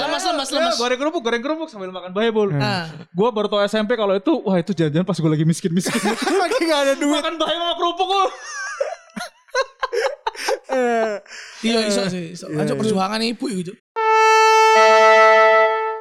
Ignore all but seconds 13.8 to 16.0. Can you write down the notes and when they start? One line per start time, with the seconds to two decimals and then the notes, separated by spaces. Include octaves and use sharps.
13.97 A4
14.75 E5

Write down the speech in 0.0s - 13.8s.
Lemas, lemas, Ya, lemas. goreng kerupuk, goreng kerupuk sambil makan bayam ul. Nah, Gue baru tahu SMP kalau itu, wah itu jangan-jangan pas gue lagi miskin-miskin. Lagi gak ada duit. makan bayam sama kerupuk ul. Eh, iya iso sih, iso. Aja perjuangan ibu gitu.